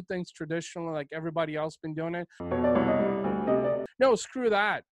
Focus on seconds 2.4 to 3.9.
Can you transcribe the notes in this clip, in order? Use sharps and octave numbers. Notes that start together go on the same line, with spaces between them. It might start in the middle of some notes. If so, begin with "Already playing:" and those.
Already playing: F2
B2 C#5
D5
C2 C#5
D#5
G3
D2
C3 D#5
D5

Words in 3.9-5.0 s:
No, screw that.